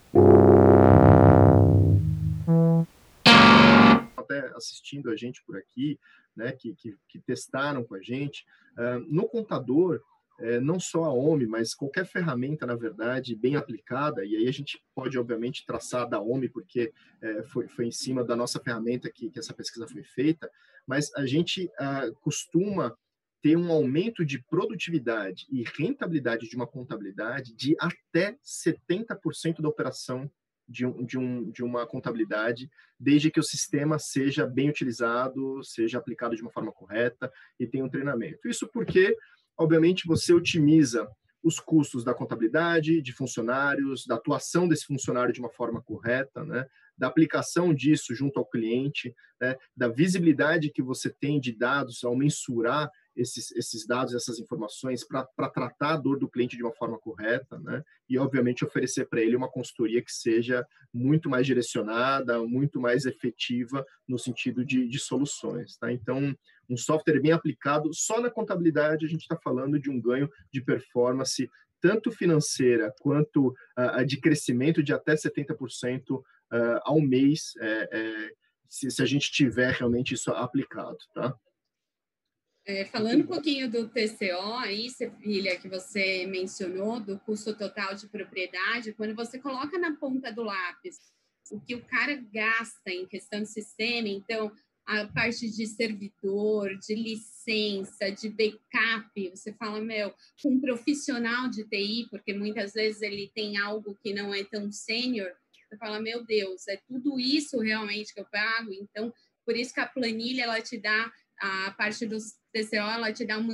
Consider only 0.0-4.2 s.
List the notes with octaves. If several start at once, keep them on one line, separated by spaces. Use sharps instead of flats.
C2 G2 F4 F#4 G#4
E2 G#2 D#3
E3
C#2 A#3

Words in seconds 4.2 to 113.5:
até assistindo a gente por aqui, né, que, que, que testaram com a gente. Uh, no contador, é, não só a OMI, mas qualquer ferramenta, na verdade, bem aplicada, e aí a gente pode, obviamente, traçar da OMI, porque é, foi, foi em cima da nossa ferramenta que, que essa pesquisa foi feita, mas a gente uh, costuma ter um aumento de produtividade e rentabilidade de uma contabilidade de até 70% da operação de, um, de, um, de uma contabilidade, desde que o sistema seja bem utilizado, seja aplicado de uma forma correta e tenha um treinamento. Isso porque, obviamente, você otimiza os custos da contabilidade, de funcionários, da atuação desse funcionário de uma forma correta, né, da aplicação disso junto ao cliente, né, da visibilidade que você tem de dados ao mensurar esses, esses dados, essas informações para tratar a dor do cliente de uma forma correta, né? E, obviamente, oferecer para ele uma consultoria que seja muito mais direcionada, muito mais efetiva no sentido de, de soluções, tá? Então, um software bem aplicado, só na contabilidade a gente está falando de um ganho de performance tanto financeira quanto uh, de crescimento de até 70% uh, ao mês, é, se, se a gente tiver realmente isso aplicado, tá? É, falando um pouquinho do TCO aí, Sevilha, que você mencionou, do custo total de propriedade, quando você coloca na ponta do lápis o que o cara gasta em questão de sistema, então a parte de servidor, de licença, de backup, você fala, meu, com um profissional de TI, porque muitas vezes ele tem algo que não é tão sênior, você fala, meu Deus, é tudo isso realmente que eu pago? Então, por isso que a planilha, ela te dá a parte dos TCO, ela te dá uma